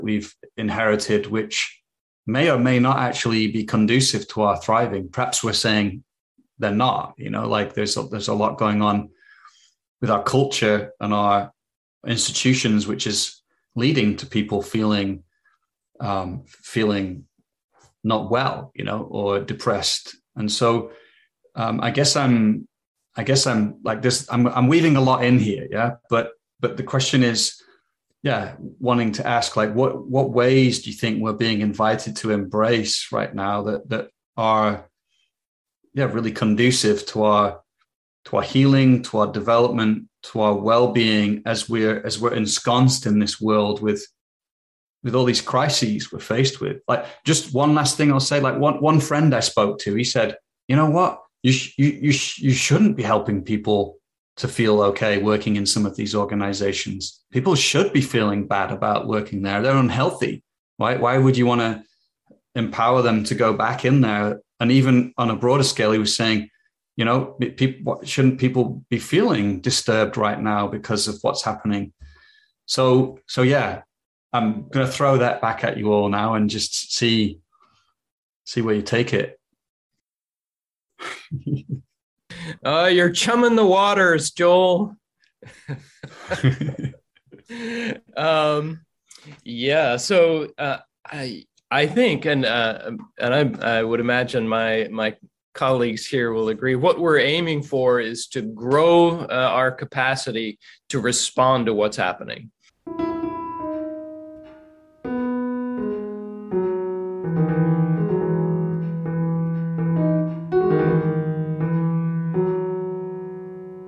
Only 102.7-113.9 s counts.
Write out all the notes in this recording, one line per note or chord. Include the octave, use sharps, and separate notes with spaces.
E4
E4
E4
E4
D#4
B3
G#3
F#3
E3
D#3
E3
G#3
F#3
E3
E3
E3
D#4
F#4
G#3
D#3
E3
D#3
E3
F#3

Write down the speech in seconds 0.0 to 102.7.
we've inherited which may or may not actually be conducive to our thriving. Perhaps we're saying they're not you know like there's a, there's a lot going on with our culture and our institutions, which is leading to people feeling um, feeling not well, you know, or depressed. And so, um, I guess I'm, I guess I'm like this. I'm, I'm weaving a lot in here, yeah. But but the question is, yeah, wanting to ask like, what what ways do you think we're being invited to embrace right now that that are, yeah, really conducive to our to our healing, to our development, to our well-being as we're as we're ensconced in this world with with all these crises we're faced with. Like just one last thing I'll say, like one one friend I spoke to, he said, you know what, you sh- you you, sh- you shouldn't be helping people to feel okay working in some of these organizations. People should be feeling bad about working there. They're unhealthy. Why why would you want to empower them to go back in there? And even on a broader scale, he was saying, you know people shouldn't people be feeling disturbed right now because of what's happening? So so yeah i'm going to throw that back at you all now and just see see where you take it. Uh, you're chumming the waters joel. Um, yeah so uh, i i think and uh, and I, I would imagine my my colleagues here will agree. What we're aiming for is to grow uh, our capacity to respond to what's happening.